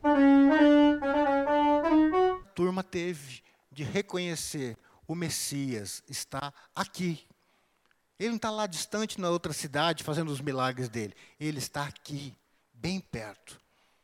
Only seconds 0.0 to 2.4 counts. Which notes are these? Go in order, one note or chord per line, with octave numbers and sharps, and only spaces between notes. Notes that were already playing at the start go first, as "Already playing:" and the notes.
D4
C#4
D#4
D4
C#4
D4
C#4
D4
E4
D#4
F#4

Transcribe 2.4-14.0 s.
turma teve de reconhecer o Messias está aqui. Ele não está lá distante na outra cidade fazendo os milagres dele. Ele está aqui, bem perto.